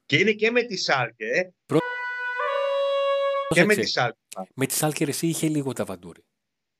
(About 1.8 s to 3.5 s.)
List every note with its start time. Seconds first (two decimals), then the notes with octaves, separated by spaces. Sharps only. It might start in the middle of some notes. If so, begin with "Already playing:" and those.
Already playing: B4
2.40 D5
2.48 C#5
3.34 C#5